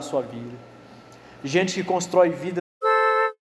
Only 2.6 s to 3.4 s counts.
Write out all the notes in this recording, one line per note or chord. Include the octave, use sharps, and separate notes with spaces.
A4 C5 E6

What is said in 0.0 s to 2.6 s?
a sua vida. Gente que constrói vida